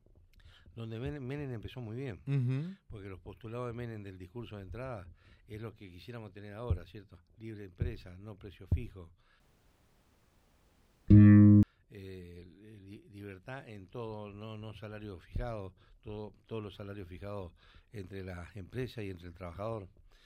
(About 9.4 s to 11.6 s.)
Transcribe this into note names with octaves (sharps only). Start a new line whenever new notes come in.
G#2